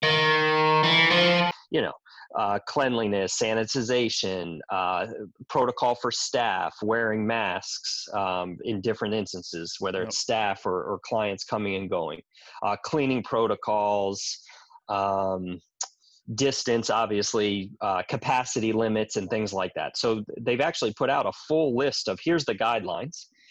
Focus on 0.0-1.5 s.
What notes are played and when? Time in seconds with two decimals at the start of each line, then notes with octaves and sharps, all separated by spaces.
0.03 D#3
0.83 E3
1.10 F3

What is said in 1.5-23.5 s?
you know, uh, cleanliness, sanitization, uh, protocol for staff, wearing masks um, in different instances, whether yep. it's staff or, or, clients coming and going, uh, cleaning protocols, um, distance, obviously, uh, capacity limits, and things like that. So they've actually put out a full list of here's the guidelines,